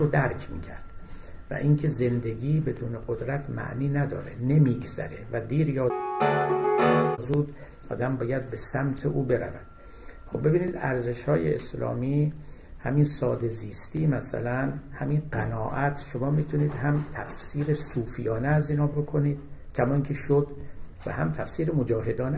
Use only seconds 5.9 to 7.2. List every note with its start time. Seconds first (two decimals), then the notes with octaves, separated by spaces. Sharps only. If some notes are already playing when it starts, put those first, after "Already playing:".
Already playing: F#4 G#4
6.20 D2 D3 F#3 D4 G#4
6.49 F#4
6.64 G#4
6.78 D#2 D3 F#3 B3 D4 F#4
6.93 F#4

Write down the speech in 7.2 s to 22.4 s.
زود آدم باید به سمت او برود. خب ببینید ارزش های اسلامی همین ساده زیستی مثلا همین قناعت. شما می‌تونید هم تفسیر صوفیانه از اینا بکنید کمان که شد و هم تفسیر مجاهدانه